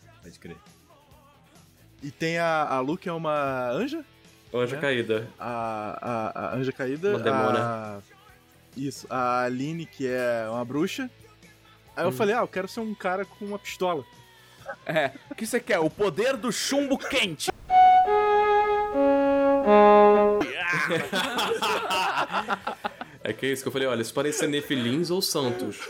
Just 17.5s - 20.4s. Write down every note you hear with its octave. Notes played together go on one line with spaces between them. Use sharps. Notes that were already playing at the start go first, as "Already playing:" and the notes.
F#5
G#4
C#4
G#3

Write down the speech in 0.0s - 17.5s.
Pode crer. E tem a, a Lu, que é uma anja. Anja Caída. A, a, a anja caída. Uma demona. A, isso. A Aline, que é uma bruxa. Aí eu Hum. falei, ah, eu quero ser um cara com uma pistola. É, o que você quer? O poder do chumbo quente.